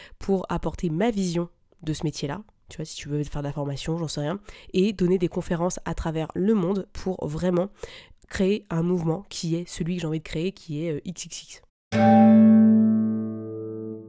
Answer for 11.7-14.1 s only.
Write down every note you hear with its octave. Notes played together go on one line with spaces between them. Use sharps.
A2 G3 A3